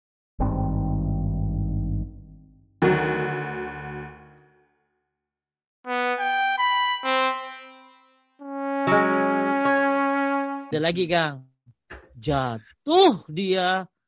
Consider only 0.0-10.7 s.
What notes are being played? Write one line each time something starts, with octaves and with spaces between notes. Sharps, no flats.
G#1 G2 D#3 C4
D2 D#3 F#3 F#4
B3
G5
B5
C4
C#4
F#3 G#3
C#5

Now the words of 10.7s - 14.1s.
ada lagi Kang. Jatuh dia